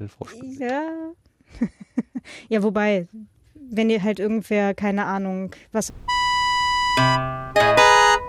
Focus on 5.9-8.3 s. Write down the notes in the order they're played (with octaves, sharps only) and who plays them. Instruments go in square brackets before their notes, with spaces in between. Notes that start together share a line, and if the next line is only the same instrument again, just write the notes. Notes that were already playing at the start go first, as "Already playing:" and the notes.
[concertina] B5
[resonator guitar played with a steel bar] C3
[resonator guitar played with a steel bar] A2 D#5 [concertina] G#4
[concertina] G#4 A#5 F#6 [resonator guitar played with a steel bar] B4